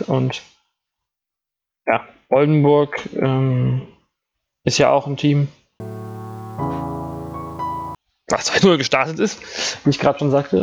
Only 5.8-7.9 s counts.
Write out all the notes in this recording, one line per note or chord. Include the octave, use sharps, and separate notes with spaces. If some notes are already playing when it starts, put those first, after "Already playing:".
Already playing: A2 F#3 A3
E2 C#3 E3 B5
C#6
B5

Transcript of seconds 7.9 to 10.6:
was 2 0 gestartet ist, wie ich gerade schon sagte.